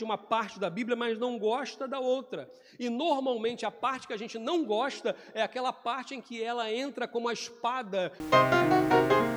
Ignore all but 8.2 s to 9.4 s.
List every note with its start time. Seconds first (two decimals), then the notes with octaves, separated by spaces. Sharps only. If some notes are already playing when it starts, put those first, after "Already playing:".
Already playing: D#3
8.32 C3 C5 D#5
8.52 F4
8.61 D#3
8.71 F#4
8.90 C3 F#4 A#4
9.10 G#4 C5
9.19 A#3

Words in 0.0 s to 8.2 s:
de uma parte da Bíblia, mas não gosta da outra. E normalmente a parte que a gente não gosta é aquela parte em que ela entra como uma espada,